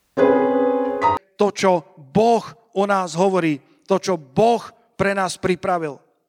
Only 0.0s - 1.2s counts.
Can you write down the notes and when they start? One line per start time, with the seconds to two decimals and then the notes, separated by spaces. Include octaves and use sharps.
0.17 C4 C#4 G#4 B4
1.02 A#5 D#6 B6